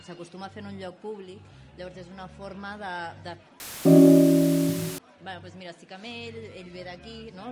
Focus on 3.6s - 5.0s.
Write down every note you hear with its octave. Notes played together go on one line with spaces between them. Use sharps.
E3 C#4 E4 F#4 D5 D#5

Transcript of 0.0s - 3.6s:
s'acostuma a fer en un lloc públic, llavors és una forma de, de